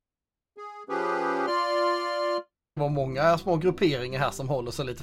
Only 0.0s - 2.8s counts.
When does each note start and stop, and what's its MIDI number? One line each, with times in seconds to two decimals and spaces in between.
0.57 0.83 68
0.89 1.46 53
0.89 1.46 61
0.89 1.46 67
0.89 1.46 68
0.89 1.46 71
1.47 2.37 65
1.47 2.37 74
1.47 2.37 84
1.47 2.37 89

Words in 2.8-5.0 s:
vara många små grupperingar här som håller sig lite